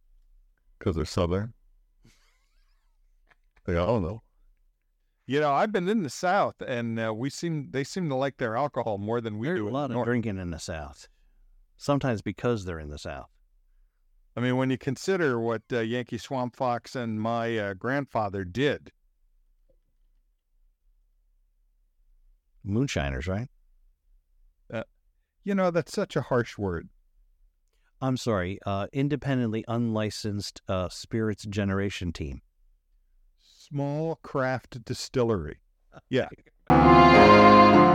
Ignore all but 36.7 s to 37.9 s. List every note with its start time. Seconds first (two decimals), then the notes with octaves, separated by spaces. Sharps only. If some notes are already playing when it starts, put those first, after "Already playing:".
Already playing: D2 C3 E3 B3
36.84 F4
37.13 G#1 G#2 G#3 C4
37.73 D3 F3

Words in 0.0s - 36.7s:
Because they're Southern. I don't know. you know I've been in the South, and uh, we seem they seem to like their alcohol more than we There's do. a lot the of North. drinking in the South. Sometimes because they're in the South. I mean, when you consider what uh, Yankee Swamp Fox and my uh, grandfather did, Moonshiners, right? you know that's such a harsh word. I'm sorry, uh, independently unlicensed uh, spirits generation team. Small craft distillery. Yeah,